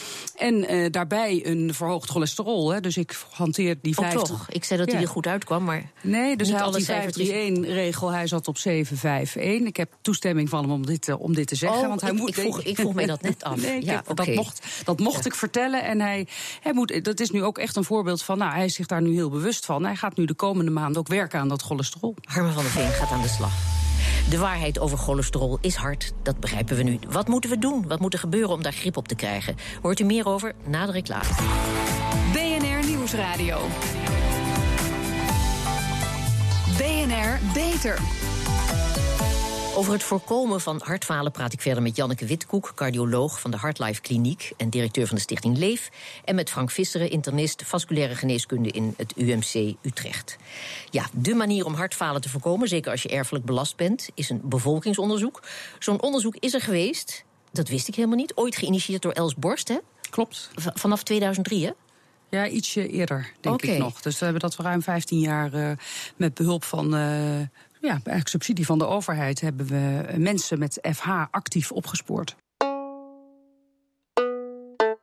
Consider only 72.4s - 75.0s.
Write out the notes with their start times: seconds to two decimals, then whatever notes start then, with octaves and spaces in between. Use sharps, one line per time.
72.61 C#4
74.17 B3
74.80 A3